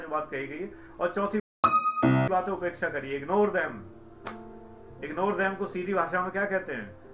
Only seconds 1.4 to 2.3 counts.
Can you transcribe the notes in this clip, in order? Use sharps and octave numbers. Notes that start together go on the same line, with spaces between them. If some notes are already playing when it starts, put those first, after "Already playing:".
D#6
C2